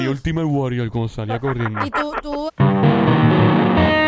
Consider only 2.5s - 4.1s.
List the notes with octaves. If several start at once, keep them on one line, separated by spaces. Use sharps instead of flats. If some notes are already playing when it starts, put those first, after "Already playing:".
G2 C#3
D3 A#3
B2 D#3
A#2
F#3
A2
A#2
F2 D#4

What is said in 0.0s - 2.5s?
The Ultimate Warrior cuando salía corriendo. ¿Y tú, tú